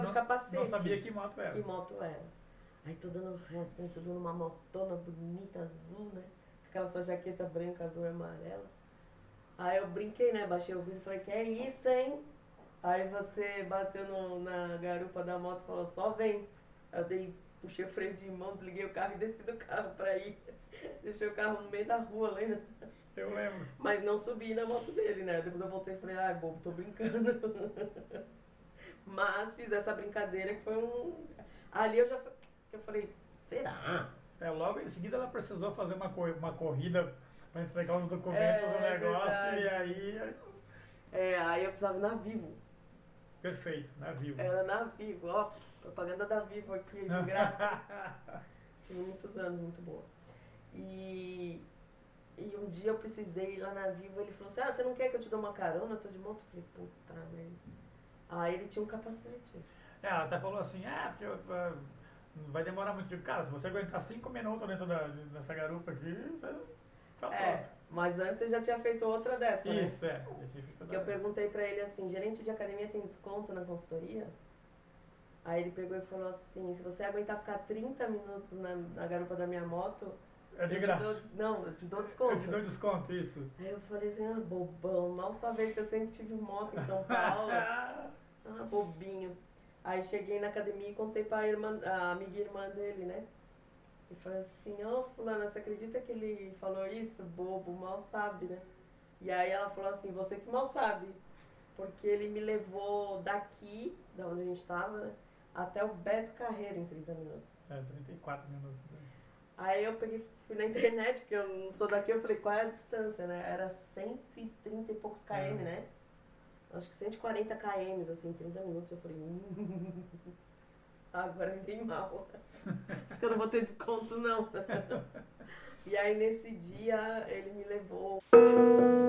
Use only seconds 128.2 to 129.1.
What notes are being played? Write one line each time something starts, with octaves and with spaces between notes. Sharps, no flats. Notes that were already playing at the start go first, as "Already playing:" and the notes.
B3 A#4
B3
B3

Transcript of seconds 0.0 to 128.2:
não, de capacete. Não sabia que moto era. Que moto era. Aí tô dando ré assim, subindo numa motona bonita, azul, né? Aquela sua jaqueta branca, azul e amarela. Aí eu brinquei, né? Baixei o vidro e falei, que é isso, hein? Aí você bateu no, na garupa da moto e falou, só vem. Eu dei, puxei o freio de mão, desliguei o carro e desci do carro pra ir. Deixei o carro no meio da rua, lembra? Eu lembro. Mas não subi na moto dele, né? Depois eu voltei e falei, ai, bobo, tô brincando. Mas fiz essa brincadeira que foi um. Ali eu já eu falei, será? É, logo em seguida ela precisou fazer uma, uma corrida para entregar os documentos é, do negócio verdade. e aí. É, aí eu precisava ir na Vivo. Perfeito, na Vivo. Era na Vivo, ó. Propaganda da Vivo aqui, de graça. Tive muitos anos, muito boa. E, e um dia eu precisei ir lá na Vivo, ele falou assim, ah, você não quer que eu te dê uma carona? Eu tô de moto. Eu falei, puta merda. Aí ele tinha um capacete. É, ela até falou assim, é, porque uh, vai demorar muito. Cara, se você aguentar cinco minutos dentro da, dessa garupa aqui, você tá É, pronto. Mas antes você já tinha feito outra dessa, né? Isso, é. já tinha feito Que eu perguntei pra ele assim, gerente de academia tem desconto na consultoria? Aí ele pegou e falou assim, se você aguentar ficar 30 minutos na, na garupa da minha moto, É de eu graça. dou não, eu te dou desconto. Eu te dou desconto, isso. Aí eu falei assim, ah, bobão, mal saber que eu sempre tive moto em São Paulo. ah, bobinho. Aí cheguei na academia e contei pra irmã, a amiga e irmã dele, né? E falei assim, ô fulana, você acredita que ele falou isso? Bobo, mal sabe, né? E aí ela falou assim, você que mal sabe. Porque ele me levou daqui, da onde a gente tava, né? Até o Beto Carreiro em 30 minutos. é, 34 minutos. né? Aí eu peguei, fui na internet, porque eu não sou daqui, eu falei, qual é a distância, né? Era 130 e poucos km, Uhum. né? Acho que 140 km, assim, 30 minutos. Eu falei, hum. Agora é bem mal. Acho que eu não vou ter desconto, não. E aí nesse dia ele me levou